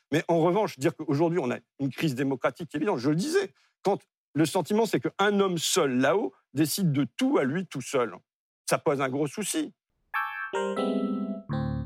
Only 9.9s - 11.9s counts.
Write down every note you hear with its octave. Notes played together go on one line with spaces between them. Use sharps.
G#5 A5 C#6 D6 E6 G6
G3 A#4 C5
G3 G#3 B3 C4 E5
D2 A2 C4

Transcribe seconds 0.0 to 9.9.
Mais en revanche, dire qu'aujourd'hui, on a une crise démocratique évidente, je le disais, quand le sentiment, c'est qu'un homme seul là-haut décide de tout à lui tout seul. Ça pose un gros souci.